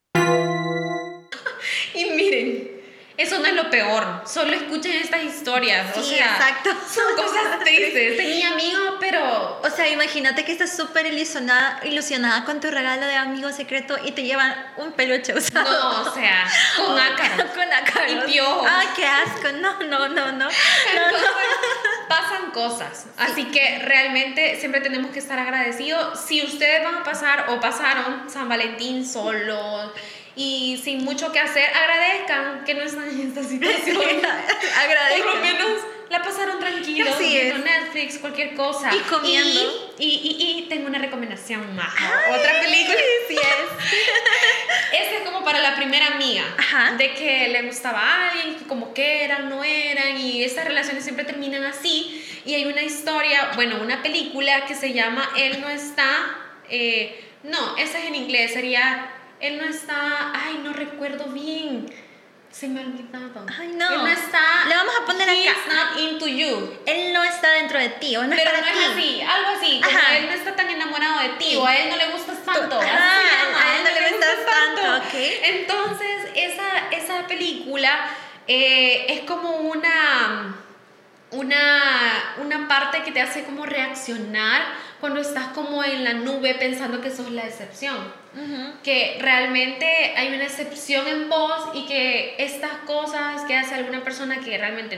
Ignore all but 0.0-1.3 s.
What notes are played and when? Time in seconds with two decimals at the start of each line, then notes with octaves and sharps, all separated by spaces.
0.15 E3 F4 B6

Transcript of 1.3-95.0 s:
y miren, eso no es lo peor. Solo escuchen estas historias. o sea, exacto. son cosas tristes. Tenía amigos, pero O sea, imagínate que estás súper ilusionada, ilusionada con tu regalo de amigo secreto y te llevan un peluche usado. no, o sea, con ácaros. con ácaros. Y piojos. Ay, qué asco. No, no, no, no. no, no. Entonces, pasan cosas. Así que realmente siempre tenemos que estar agradecidos. Si ustedes van a pasar o pasaron San Valentín solos y sin mucho que hacer, agradezcan que no están en esta situación. Agradezco. Por lo menos la pasaron tranquilos, Así viendo es. Netflix, cualquier cosa. Y comiendo. Y, y, y- y tengo una recomendación más. Otra película. Sí es. Esta es como para la primera amiga, Ajá. de que le gustaba a alguien, que como que eran, no eran, y estas relaciones siempre terminan así. Y hay una historia, bueno, una película que se llama Él no está, eh, no, esa es en inglés, sería Él no está, ay, no recuerdo bien, se me ha olvidado. Ay, no. Él no está, Le vamos a poner acá. not into you. Él no está dentro de ti, o no Pero no es así, algo así, como Ajá. él no está tan enamorado de ti, Sí. o a él no le gustas tanto. así Ajá, se llama, a él no le gustas tanto, ok. Entonces, esa, esa película eh, es como una, una, una parte que te hace como reaccionar cuando estás como en la nube pensando que sos la excepción Ujú. que realmente hay una excepción en vos y que estas cosas que hace alguna persona que realmente